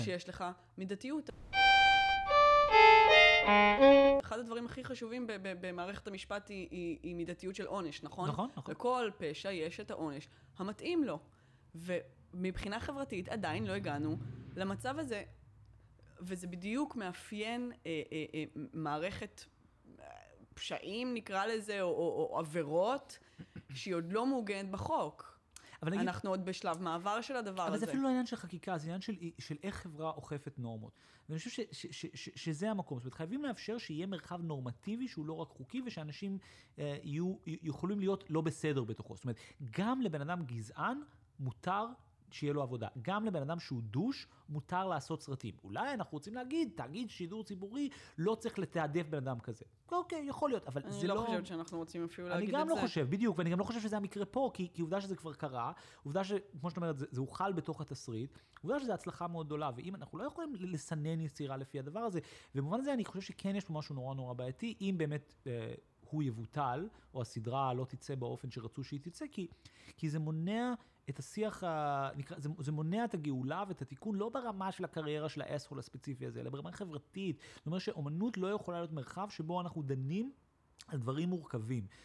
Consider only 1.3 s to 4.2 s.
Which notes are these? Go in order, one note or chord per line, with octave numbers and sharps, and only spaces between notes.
G5
D5
G#4 A4
D#5 F5
G#3
C#4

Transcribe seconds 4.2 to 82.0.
אחד הדברים הכי חשובים ב- ב- במערכת המשפט היא, היא, היא מידתיות של עונש, נכון? נכון, נכון. לכל פשע יש את העונש המתאים לו. ומבחינה חברתית עדיין לא הגענו למצב הזה, וזה בדיוק מאפיין אה, אה, אה, מערכת אה, פשעים, נקרא לזה, או, או, או עבירות, שהיא עוד לא מעוגנת בחוק. אבל נגיד- אנחנו עוד בשלב מעבר של הדבר אבל הזה. זה אפילו לא עניין של חקיקה, זה עניין של, של איך חברה אוכפת נורמות. ואני חושב ש, ש, ש, ש, שזה המקום. זאת אומרת, חייבים לאפשר שיהיה מרחב נורמטיבי שהוא לא רק חוקי, ושאנשים אה, יהיו, יכולים להיות לא בסדר בתוכו. זאת אומרת, גם לבן אדם גזען מותר שיהיה לו עבודה. גם לבן אדם שהוא דוש, מותר לעשות סרטים. אולי אנחנו רוצים להגיד, תאגיד שידור ציבורי לא צריך לתעדף בן אדם כזה. אוקיי, יכול להיות, אבל זה אני לא... לא חושבת שאנחנו רוצים אפילו להגיד את אני זה. גם לא חושב, בדיוק, ואני גם לא חושב שזה המקרה פה, כי, כי עובדה שזה כבר קרה, עובדה שכמו שאת אומרת, זה, זה הוחל בתוך התסריט, עובדה שזו הצלחה מאוד גדולה, ואם אנחנו לא יכולים לסנן יצירה לפי הדבר הזה, ובמובן הזה אני חושב שכן יש פה משהו נורא נורא בעייתי, אם באמת... אה, הוא יבוטל, או הסדרה לא תצא באופן שרצו שהיא תצא, כי, כי זה מונע את השיח, ה, נקרא, זה, זה מונע את הגאולה ואת התיקון לא ברמה של הקריירה של האסהול הספציפי הזה, אלא ברמה חברתית. זאת אומרת שאומנות לא יכולה להיות מרחב שבו אנחנו דנים על דברים מורכבים.